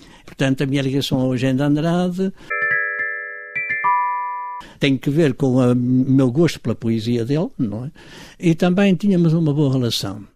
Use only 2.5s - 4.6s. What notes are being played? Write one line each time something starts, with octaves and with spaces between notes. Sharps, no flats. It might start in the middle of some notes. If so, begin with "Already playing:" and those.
Already playing: G#4 B4 D5 E6 G#6 A6 C7 D7
A6
G#6 B6
A6 C7
B6 D7
A6 C7
B5 D6